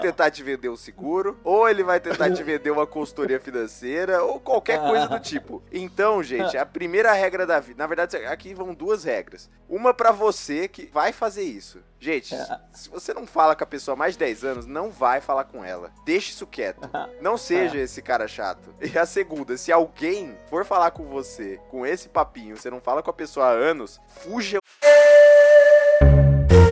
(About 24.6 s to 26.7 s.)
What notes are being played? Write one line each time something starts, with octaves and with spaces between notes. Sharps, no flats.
D5
C#2
F2 A#4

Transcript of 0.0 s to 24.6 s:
tentar te vender um seguro, ou ele vai tentar te vender uma consultoria financeira, ou qualquer coisa do tipo. Então, gente, a primeira regra da vida, na verdade, aqui vão duas regras. Uma pra você que vai fazer isso. Gente, se você não fala com a pessoa há mais de 10 anos, não vai falar com ela. Deixa isso quieto. Não seja esse cara chato. E a segunda, se alguém for falar com você com esse papinho, você não fala com a pessoa há anos, fuja